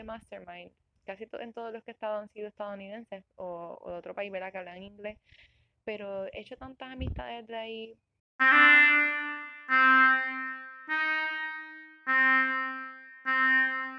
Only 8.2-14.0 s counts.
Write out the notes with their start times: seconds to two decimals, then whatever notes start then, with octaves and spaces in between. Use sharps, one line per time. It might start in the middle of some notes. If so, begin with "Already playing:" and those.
8.40 C4
8.52 D4
9.70 C4
10.89 D#4
12.08 C4
13.27 C4